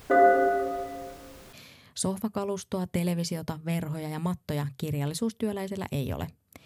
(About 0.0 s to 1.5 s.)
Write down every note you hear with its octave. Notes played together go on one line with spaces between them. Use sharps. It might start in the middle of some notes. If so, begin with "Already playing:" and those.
C#4 G4 C5 F5 D#6